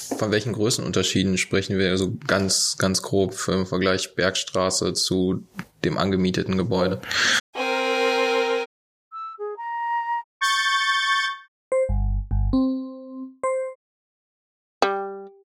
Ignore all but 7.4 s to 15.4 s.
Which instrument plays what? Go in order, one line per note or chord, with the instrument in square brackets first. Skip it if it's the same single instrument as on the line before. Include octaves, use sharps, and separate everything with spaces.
[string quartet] C4 G#5 [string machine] A#4
[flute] E6
G#4
A#5
[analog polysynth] C#6 G6 A6
[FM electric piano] C5
G1
G1
C4
C5
[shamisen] G3